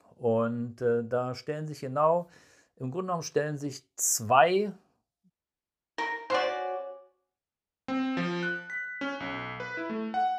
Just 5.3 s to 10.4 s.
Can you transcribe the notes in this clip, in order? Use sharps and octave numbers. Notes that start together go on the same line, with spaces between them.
A#4
C#4 F#4 C5 D5 G#5
C4
F3
F#6
B6
C#4
B1
B4
E4
A3
F#5